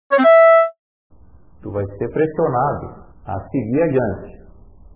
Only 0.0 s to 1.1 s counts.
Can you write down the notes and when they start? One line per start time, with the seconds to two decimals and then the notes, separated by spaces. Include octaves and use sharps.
0.11 C#5
0.17 C4
0.24 E5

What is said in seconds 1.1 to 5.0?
tu vai ser pressionado a seguir adiante.